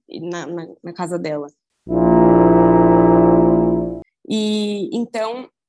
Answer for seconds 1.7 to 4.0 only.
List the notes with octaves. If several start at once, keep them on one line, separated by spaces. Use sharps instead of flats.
A#1 A#2 E4